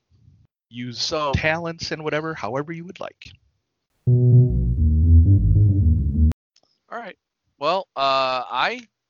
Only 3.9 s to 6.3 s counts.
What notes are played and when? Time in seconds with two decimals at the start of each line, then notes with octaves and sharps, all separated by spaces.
4.07 B2
4.32 B2
4.49 A#1
4.78 D#2
5.03 E2
5.25 G2
5.38 G#1
5.55 G#2
5.69 G2
5.81 D#2
5.98 C#2
6.14 D#2